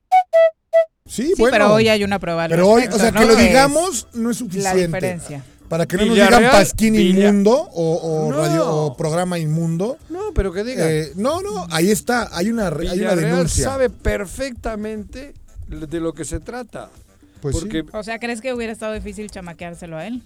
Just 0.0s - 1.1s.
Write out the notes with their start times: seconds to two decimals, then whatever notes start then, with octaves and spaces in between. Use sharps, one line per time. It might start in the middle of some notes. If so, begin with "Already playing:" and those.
0.12 F#5
0.33 E5
0.73 E5